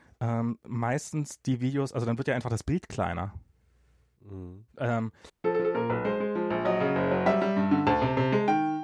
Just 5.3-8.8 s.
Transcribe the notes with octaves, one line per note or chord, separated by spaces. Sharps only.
F3 A4
A4
F3
A4
A#2 A#4
B1 B4
G#3 C5
G#3
F3
A#1
F#3 D#5
C#3
F#1
F#3
G3 E5
G3
G2
D3
D2 A5
C3
C3
G#3
D#3 G5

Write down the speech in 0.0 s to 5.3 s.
ähm, meistens die Videos, also dann wird ja einfach das Bild kleiner. Mhm. Ähm,